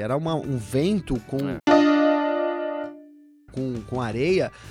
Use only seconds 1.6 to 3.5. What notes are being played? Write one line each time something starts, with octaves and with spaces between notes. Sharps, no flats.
D4 F4 D5 D#5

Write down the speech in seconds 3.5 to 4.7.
com, com areia,